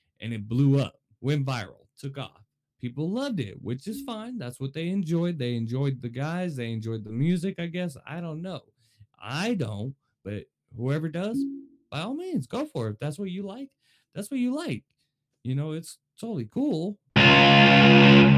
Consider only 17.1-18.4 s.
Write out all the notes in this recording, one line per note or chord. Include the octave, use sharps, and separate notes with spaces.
C#2 F4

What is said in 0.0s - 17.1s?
and it blew up, went viral, took off. People loved it, which is fine. That's what they enjoyed. They enjoyed the guys, they enjoyed the music, I guess. I don't know. I don't, but whoever does, by all means, go for it. If that's what you like, that's what you like. You know, it's totally cool.